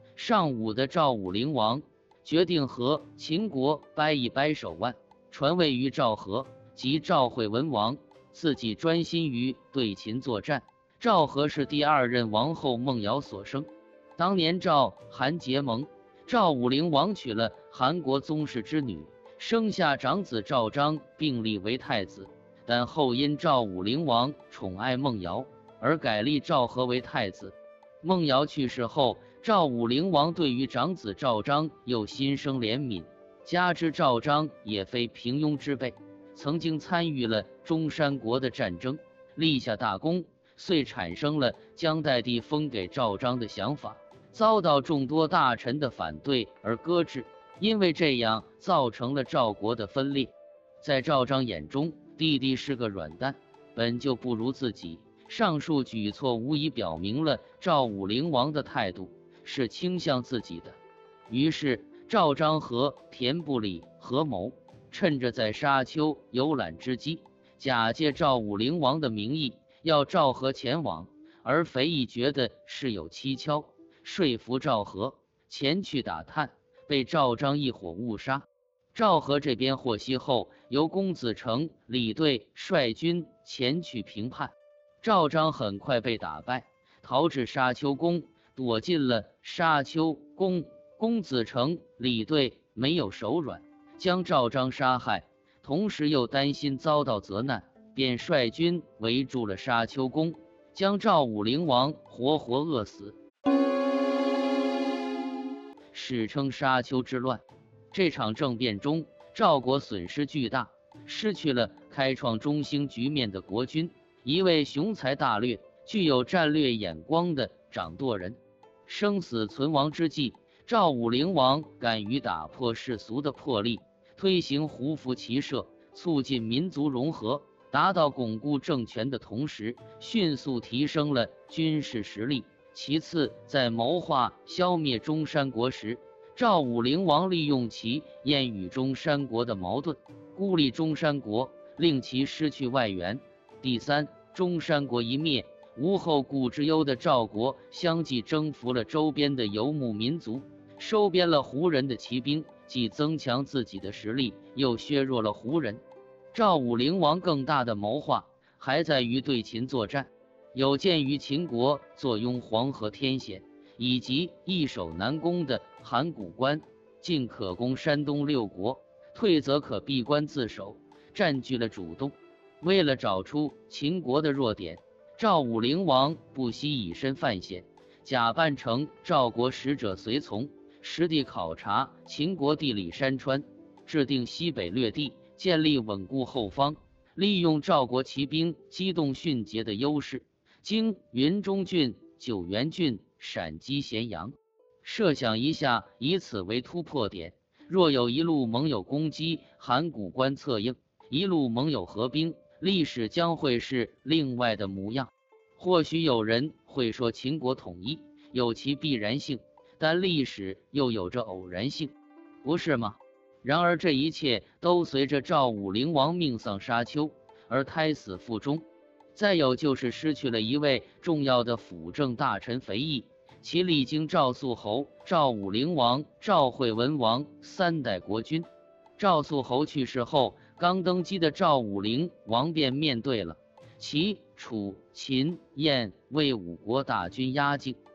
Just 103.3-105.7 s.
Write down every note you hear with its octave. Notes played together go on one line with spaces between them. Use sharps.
C4 C#4 F4 G#4 C#5